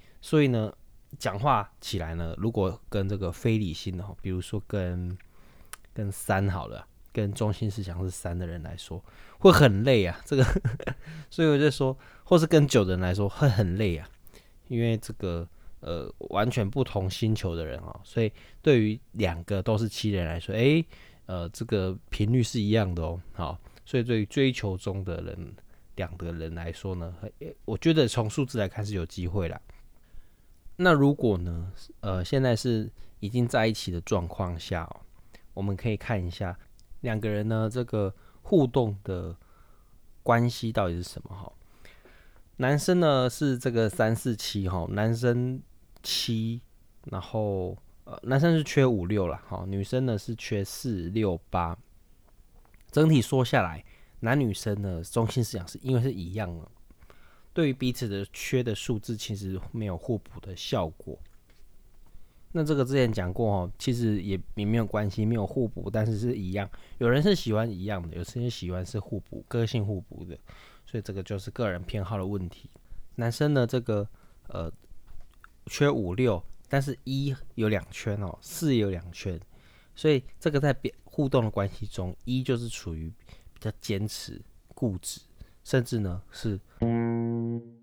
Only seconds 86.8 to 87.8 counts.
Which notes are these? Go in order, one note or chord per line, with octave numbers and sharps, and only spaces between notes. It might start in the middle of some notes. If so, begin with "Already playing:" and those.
A#2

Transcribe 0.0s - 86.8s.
所以呢，讲话起来呢，如果跟这个非理性的，比如说跟跟三好了。跟中心思想是三的人来说会很累啊，这个，所以我就说，或是跟九的人来说会很累啊，因为这个呃完全不同星球的人哦，所以对于两个都是七人来说，诶，呃，这个频率是一样的哦，好，所以对于追求中的人两个人来说呢，我觉得从数字来看是有机会啦。那如果呢，呃，现在是已经在一起的状况下哦，我们可以看一下。两个人呢，这个互动的关系到底是什么？哈，男生呢是这个三四七哈，男生七，然后呃，男生是缺五六了，哈，女生呢是缺四六八。整体说下来，男女生呢中心思想是因为是一样的，对于彼此的缺的数字，其实没有互补的效果。那这个之前讲过哦，其实也也没有关系，没有互补，但是是一样。有人是喜欢一样的，有些人喜欢是互补，个性互补的，所以这个就是个人偏好的问题。男生呢，这个呃缺五六，但是一有两圈哦，四有两圈，所以这个在表互动的关系中，一就是处于比较坚持、固执，甚至呢是